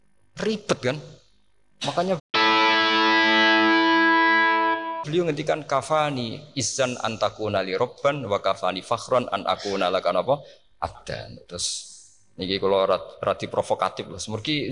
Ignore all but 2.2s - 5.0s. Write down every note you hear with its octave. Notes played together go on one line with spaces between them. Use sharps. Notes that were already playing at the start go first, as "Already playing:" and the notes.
E4 A4